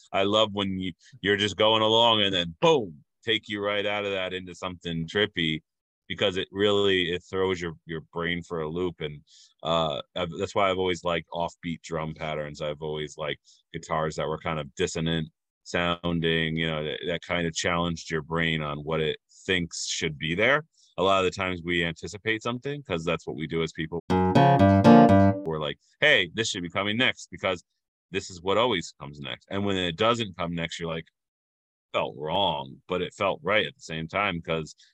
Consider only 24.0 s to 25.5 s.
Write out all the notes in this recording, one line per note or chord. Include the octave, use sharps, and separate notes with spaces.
F#2
C#3 F3
G2
D3 F3 A#3 C#4
G2